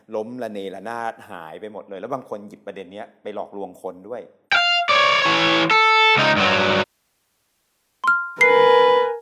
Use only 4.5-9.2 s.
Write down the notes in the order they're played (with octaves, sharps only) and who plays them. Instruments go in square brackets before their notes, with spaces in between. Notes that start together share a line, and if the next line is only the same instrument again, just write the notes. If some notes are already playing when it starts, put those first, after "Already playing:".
[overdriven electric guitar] F5 G5
C#5 D5
E3 C#5
A4
C#2 D#4
G2 F#3
[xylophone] C6 F6
[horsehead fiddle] A#4 G#5 [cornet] B4 [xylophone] C7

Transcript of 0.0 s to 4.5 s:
ล้มละเนระนาดหายไปหมดเลย แล้วบางคนหยิบประเด็นเนี้ยไปหลอกลวงคนด้วย